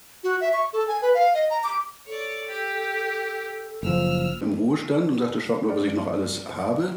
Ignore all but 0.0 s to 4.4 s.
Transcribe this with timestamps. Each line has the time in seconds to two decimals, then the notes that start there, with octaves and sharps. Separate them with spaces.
0.24 F#4
0.41 E5
0.53 C#6
0.73 A4
0.88 G#5
1.02 B4
1.14 F5
1.34 D#5
1.50 A#5
1.64 D6
2.07 A4 C#5 D5
2.48 G4
3.83 F#1 F3 E6 F6